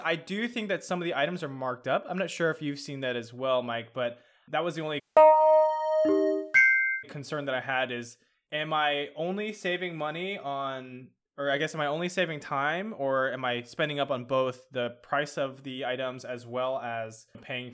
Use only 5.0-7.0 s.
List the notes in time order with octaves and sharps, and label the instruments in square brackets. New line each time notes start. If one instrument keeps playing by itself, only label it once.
[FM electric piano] D#5 [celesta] A#5
[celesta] D#4 G4
G6 C7 C#7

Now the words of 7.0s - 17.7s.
concern that I had is am I only saving money on or I guess am I only saving time or am I spending up on both the price of the items as well as paying